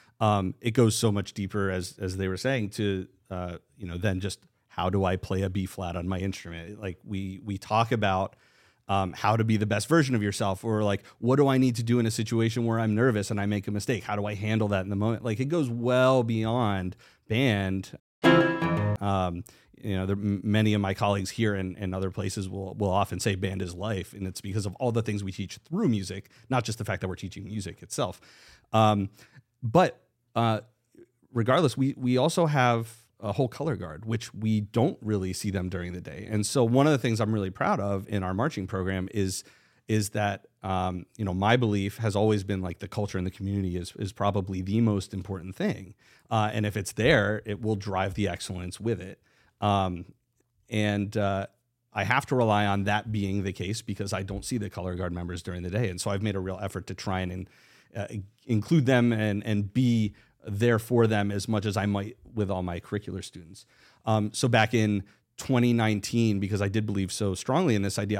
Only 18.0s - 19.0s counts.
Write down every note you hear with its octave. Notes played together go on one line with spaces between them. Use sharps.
C#2 E3 C4 E4 F4 E5
E4
F2 E3
G#2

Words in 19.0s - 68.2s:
Um, you know, there, many of my colleagues here and, and other places will will often say band is life, and it's because of all the things we teach through music, not just the fact that we're teaching music itself. Um, but uh, regardless, we we also have a whole color guard, which we don't really see them during the day. And so one of the things I'm really proud of in our marching program is is that um, you know my belief has always been like the culture in the community is is probably the most important thing, uh, and if it's there, it will drive the excellence with it. Um, and uh, I have to rely on that being the case because I don't see the color guard members during the day, and so I've made a real effort to try and uh, include them and and be there for them as much as I might with all my curricular students. Um, so back in 2019 because I did believe so strongly in this idea.